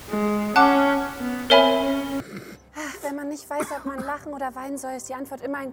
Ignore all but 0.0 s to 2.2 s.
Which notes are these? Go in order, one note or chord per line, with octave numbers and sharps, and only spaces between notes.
G#3
C#4 F#5 A5 D6 F#6
B3
C4 A#4 C#5 E5 G#5 B5
C#4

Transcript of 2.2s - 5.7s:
Wenn man nicht weiß, ob man lachen oder weinen soll, ist die Antwort immer ein